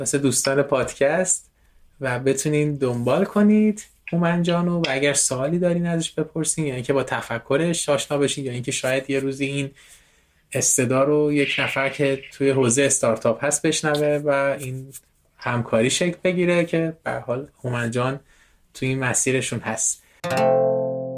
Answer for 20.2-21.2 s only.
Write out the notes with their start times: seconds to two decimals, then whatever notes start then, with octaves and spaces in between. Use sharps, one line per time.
20.24 F3
20.30 C3
20.37 A3